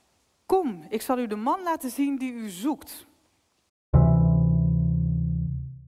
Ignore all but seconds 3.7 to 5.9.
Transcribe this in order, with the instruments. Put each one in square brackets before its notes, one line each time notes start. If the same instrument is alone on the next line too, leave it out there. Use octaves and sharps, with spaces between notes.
[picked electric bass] D2 C3 E3